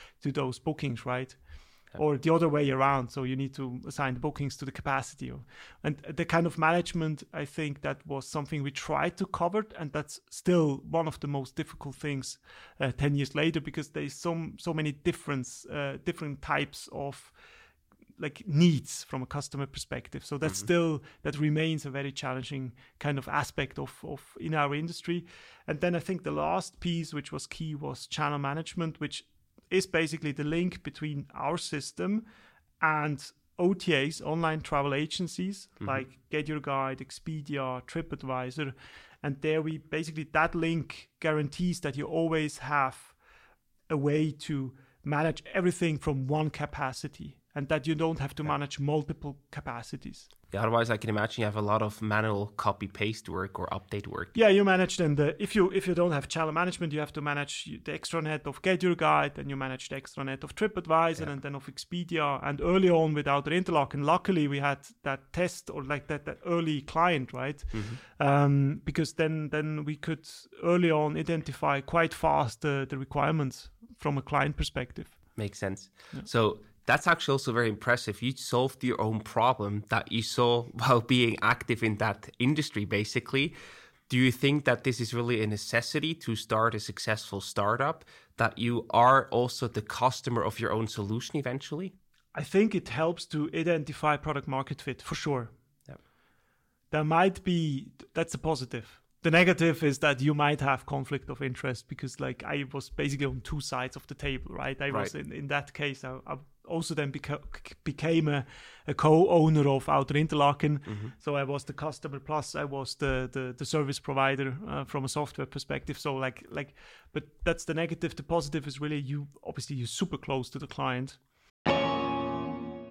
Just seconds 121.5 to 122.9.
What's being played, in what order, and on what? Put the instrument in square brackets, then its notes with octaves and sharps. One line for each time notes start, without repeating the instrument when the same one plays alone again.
[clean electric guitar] E2 A#2 C#4 A4 C#5